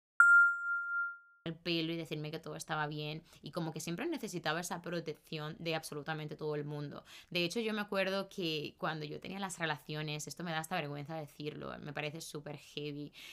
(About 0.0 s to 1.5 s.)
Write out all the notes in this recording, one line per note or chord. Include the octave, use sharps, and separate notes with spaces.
F6